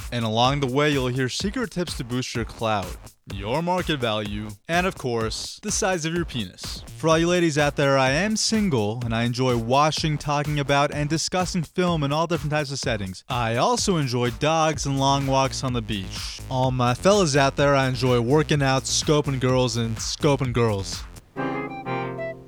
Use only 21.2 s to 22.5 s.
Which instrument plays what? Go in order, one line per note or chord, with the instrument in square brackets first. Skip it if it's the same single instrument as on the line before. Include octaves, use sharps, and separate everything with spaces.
[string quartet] C#3 E3 G3 C4 [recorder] G4
[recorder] G#4
G5
[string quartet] C3 F3 A#3 [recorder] G5
[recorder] E5